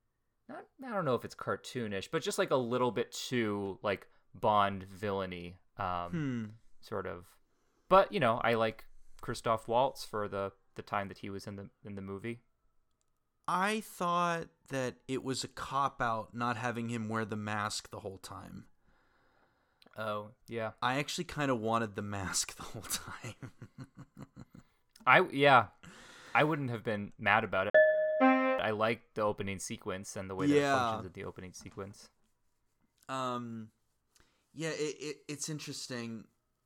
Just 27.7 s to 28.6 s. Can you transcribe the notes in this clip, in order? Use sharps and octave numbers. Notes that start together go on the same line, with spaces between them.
D#5
C4